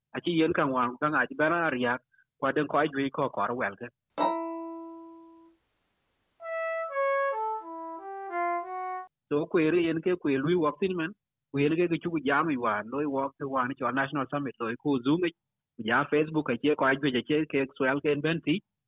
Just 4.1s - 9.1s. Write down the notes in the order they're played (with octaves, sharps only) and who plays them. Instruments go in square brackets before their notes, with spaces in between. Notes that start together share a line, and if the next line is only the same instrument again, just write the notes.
[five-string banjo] E4 A#5
[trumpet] E5
C#5
A4
E4
G4
F4
F#4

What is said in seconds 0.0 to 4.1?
A chi yen kan wan kan a chi ba na ria ko den ko ajwe ko ko ra wel ke